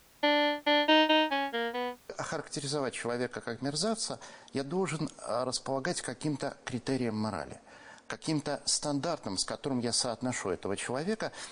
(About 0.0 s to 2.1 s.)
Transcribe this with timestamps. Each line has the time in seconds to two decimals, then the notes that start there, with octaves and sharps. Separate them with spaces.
0.23 D4
0.67 D4
0.88 D#4
1.09 D#4
1.31 C#4
1.53 A#3
1.74 B3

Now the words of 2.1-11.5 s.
охарактеризовать человека как мерзавца, я должен э, располагать каким-то критерием морали каким-то стандартом, с которым я соотношу этого человека